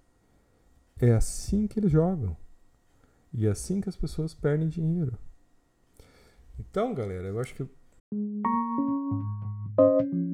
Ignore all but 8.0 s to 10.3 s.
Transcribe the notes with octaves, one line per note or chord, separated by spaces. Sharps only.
G#3
A#3 A#5 C#6
C#4
G#2
G#2
C#4 C5 D#5
F3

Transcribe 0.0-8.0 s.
É assim que eles jogam. E é assim que as pessoas perdem dinheiro. Então, galera, eu acho que